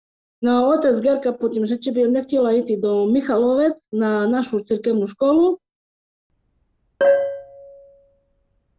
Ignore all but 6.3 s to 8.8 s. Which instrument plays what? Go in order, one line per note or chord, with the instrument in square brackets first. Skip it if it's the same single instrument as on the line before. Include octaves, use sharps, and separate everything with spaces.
[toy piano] C#5 F5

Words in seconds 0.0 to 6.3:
No a otec Gerka potom, že či by nechtela ísť do Michalovec na našu cirkevnú školu,